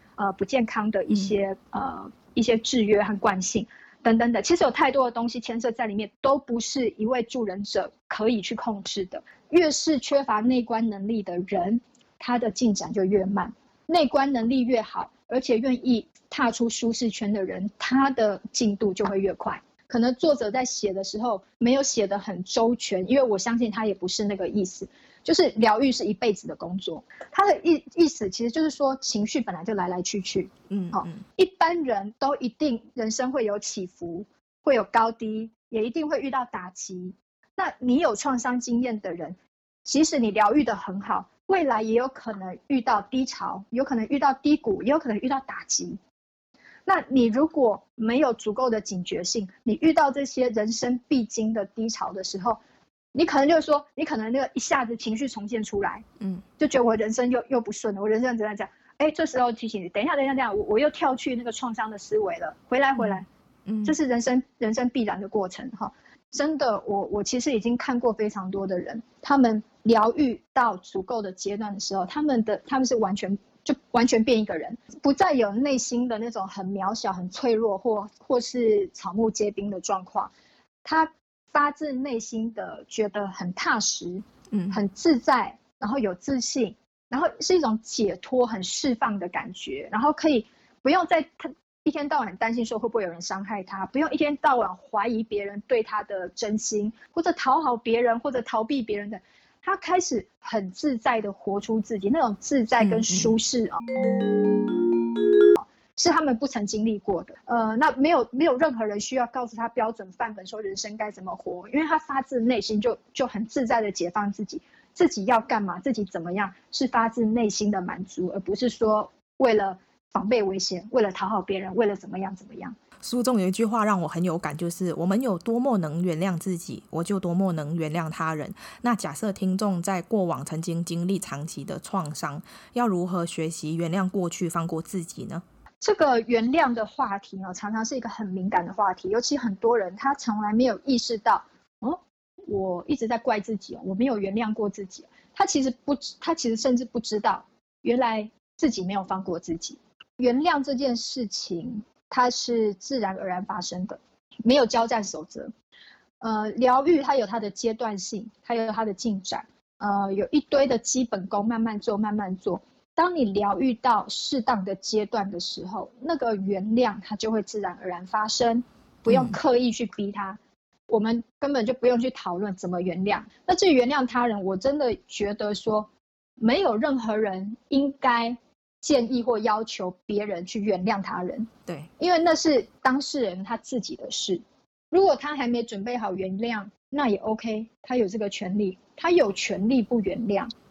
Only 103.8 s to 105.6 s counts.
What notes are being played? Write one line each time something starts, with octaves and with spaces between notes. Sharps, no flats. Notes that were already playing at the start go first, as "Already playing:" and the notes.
Already playing: A#3
C5
G3
A#4
D4 G#4
A#3
F4
A#3
F4 G#4
G#4
F4